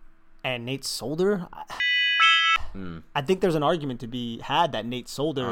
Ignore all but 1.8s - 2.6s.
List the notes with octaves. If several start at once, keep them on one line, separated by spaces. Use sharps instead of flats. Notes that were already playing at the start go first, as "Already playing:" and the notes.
Already playing: G#6 B6 D#7 F#7
E6 G#6 C#7 E7 G7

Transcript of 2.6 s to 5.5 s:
hmm. I think there's an argument to be had that Nate Solder.